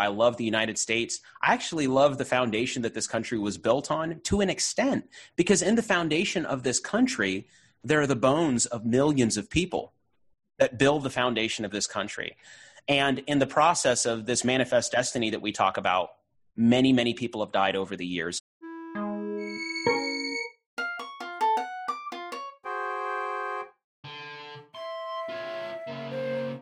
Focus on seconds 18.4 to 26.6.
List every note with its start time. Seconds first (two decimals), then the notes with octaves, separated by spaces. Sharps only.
18.63 E4
18.95 G#3
19.36 C#7
19.87 C#4 A#4
20.78 F5
20.99 C#6
21.20 F4
21.41 A4
21.57 F#5
21.88 D6
22.12 F4
22.32 C#5
22.65 F#4 G#4 C5 G5
24.04 D3
24.75 E5 C6
25.29 F4 C#5
25.87 C#3 A#3
26.10 C5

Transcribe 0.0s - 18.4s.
I love the United States. I actually love the foundation that this country was built on to an extent, because in the foundation of this country, there are the bones of millions of people that build the foundation of this country. And in the process of this manifest destiny that we talk about, many, many people have died over the years.